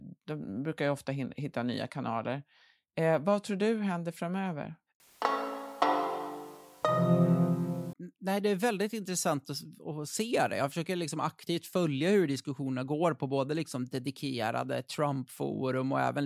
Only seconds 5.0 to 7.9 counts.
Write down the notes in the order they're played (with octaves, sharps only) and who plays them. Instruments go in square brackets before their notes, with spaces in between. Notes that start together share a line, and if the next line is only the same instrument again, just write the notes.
[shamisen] A3 C#4
D3 F3 G3
[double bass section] C3 E3 F3 [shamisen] D#5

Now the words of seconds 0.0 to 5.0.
de brukar ju ofta hitta nya kanaler. Eh, vad tror du händer framöver?